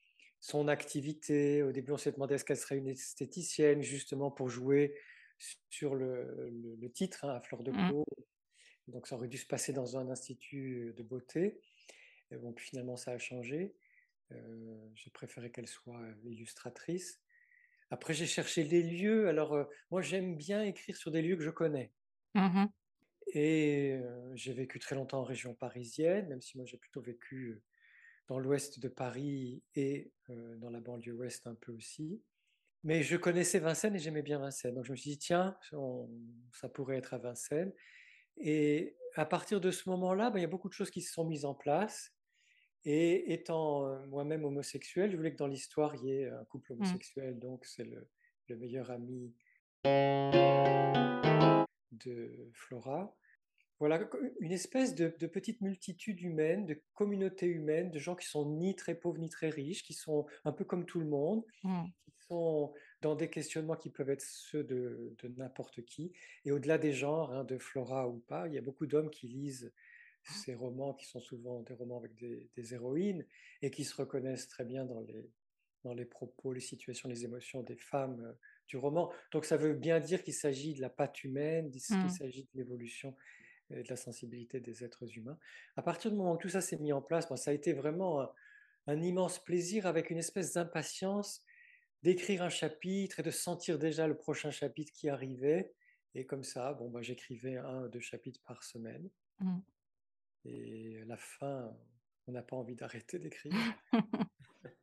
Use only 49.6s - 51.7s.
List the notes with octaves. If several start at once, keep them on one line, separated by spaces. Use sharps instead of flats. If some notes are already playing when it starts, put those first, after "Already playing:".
C#3
C#3 F4 C5 F5
G4
B3
D#3 A3 G4
G#3 C4 E4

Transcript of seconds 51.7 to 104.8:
de Flora. Voilà, une espèce de, de, petite multitude humaine, de communauté humaine, de gens qui sont ni très pauvres ni très riches, qui sont un peu comme tout le monde, Mmh. qui sont dans des questionnements qui peuvent être ceux de, de n'importe qui. Et au-delà des genres, hein, de Flora ou pas, il y a beaucoup d'hommes qui lisent ces romans qui sont souvent des romans avec des, des, héroïnes et qui se reconnaissent très bien dans les, dans les propos, les situations, les émotions des femmes euh, du roman. Donc ça veut bien dire qu'il s'agit de la patte humaine, qu'il Mmh. s'agit de l'évolution et de la sensibilité des êtres humains. À partir du moment où tout ça s'est mis en place, bon, ça a été vraiment un, un immense plaisir avec une espèce d'impatience d'écrire un chapitre et de sentir déjà le prochain chapitre qui arrivait. Et comme ça, bon, bah, j'écrivais un ou deux chapitres par semaine. Mmh. Et à la fin, on n'a pas envie d'arrêter d'écrire.